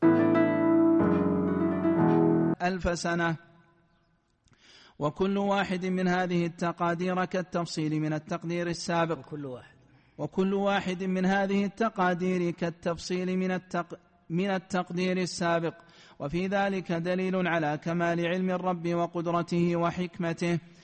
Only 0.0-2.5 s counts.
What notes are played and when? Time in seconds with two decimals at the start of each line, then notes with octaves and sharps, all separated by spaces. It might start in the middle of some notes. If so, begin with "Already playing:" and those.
0.02 A2 E3 B3 E4
0.19 D4
0.35 E4
0.99 F#1 F#2 E3 G#3
1.47 F#4
1.60 E4
1.71 D4
1.83 E4
1.95 E1 E2 B2 G#3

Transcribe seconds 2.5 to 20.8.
ألف سنة. وكل واحد من هذه التقادير كالتفصيل من التقدير السابق. وكل واحد. وكل واحد من هذه التقادير كالتفصيل من التق من التقدير السابق. وفي ذلك دليل على كمال علم الرب وقدرته وحكمته